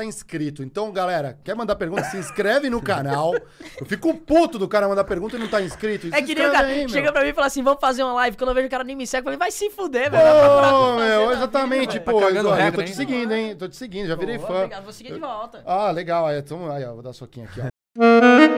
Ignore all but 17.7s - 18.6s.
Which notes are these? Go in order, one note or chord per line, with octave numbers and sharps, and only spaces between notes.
A#3
B3
D#4